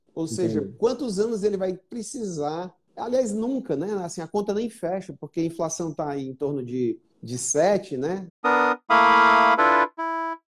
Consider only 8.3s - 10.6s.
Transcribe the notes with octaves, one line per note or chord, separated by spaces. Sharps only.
B3 D4 A#4 D#6
A3 A#3 E4 F5 B5 D#6
D4 E4 F4 A4 B4
E4